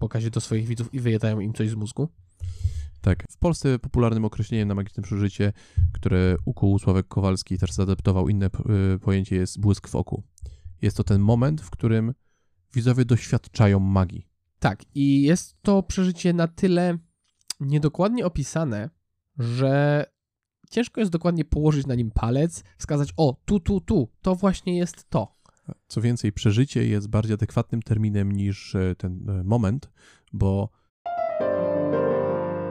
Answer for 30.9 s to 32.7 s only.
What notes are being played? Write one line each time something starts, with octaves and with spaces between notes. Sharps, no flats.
F5
E5
D#5
G2 C5 D5
F3
D3
G2 A#4 C5
G2
F3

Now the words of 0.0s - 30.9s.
pokazie do swoich widzów i wyjadają im coś z mózgu. Tak. W Polsce popularnym określeniem na magiczne przeżycie, które ukuł Sławek Kowalski też zaadaptował inne y, pojęcie jest błysk w oku. Jest to ten moment, w którym widzowie doświadczają magii. Tak, i jest to przeżycie na tyle niedokładnie opisane, że ciężko jest dokładnie położyć na nim palec, wskazać, o, tu, tu, tu, to właśnie jest to. Co więcej, przeżycie jest bardziej adekwatnym terminem niż e, ten e, moment, bo